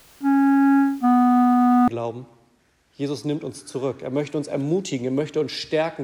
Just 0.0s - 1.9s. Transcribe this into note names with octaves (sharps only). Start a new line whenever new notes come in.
C#4
B3